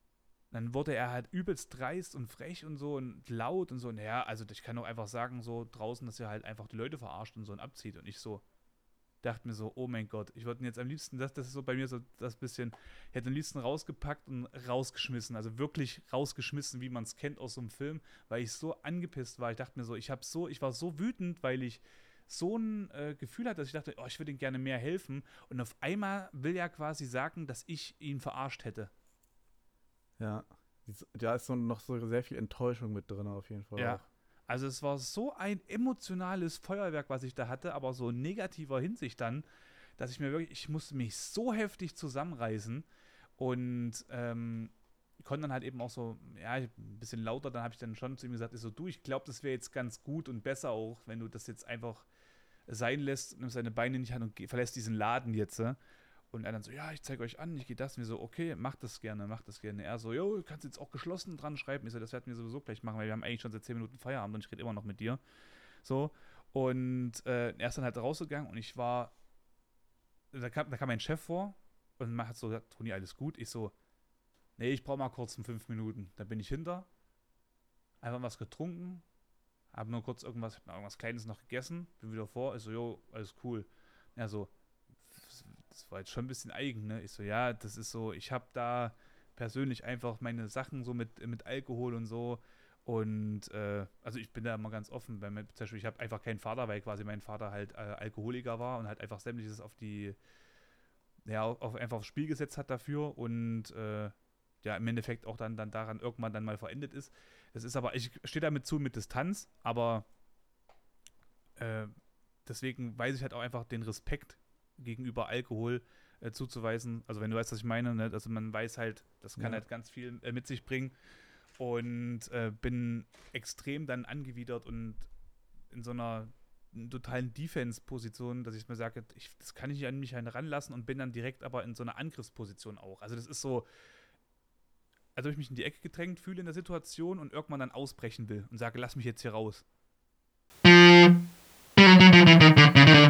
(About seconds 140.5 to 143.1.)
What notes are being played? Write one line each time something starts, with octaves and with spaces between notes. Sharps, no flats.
F3
G3
F#3
F#3
F3
E3
D#3
D3
C#3
D#3
D3